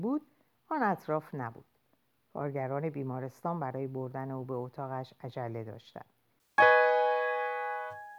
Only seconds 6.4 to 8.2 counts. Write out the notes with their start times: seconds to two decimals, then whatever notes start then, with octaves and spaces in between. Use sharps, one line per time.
6.58 B4 D#5 G#5 C#6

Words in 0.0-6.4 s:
بود آن اطراف نبود. کارگران بیمارستان برای بردن او به اتاقش عجله داشتند.